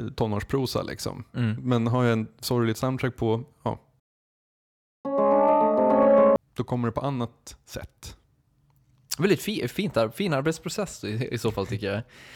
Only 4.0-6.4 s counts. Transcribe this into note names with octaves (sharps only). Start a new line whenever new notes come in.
C#4
G#3
D4
D#5
A3
C3
C#4
C#5
G#3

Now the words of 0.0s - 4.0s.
tonårsprosa liksom. Mm. Men har jag en sorgligt soundtrack på, ja,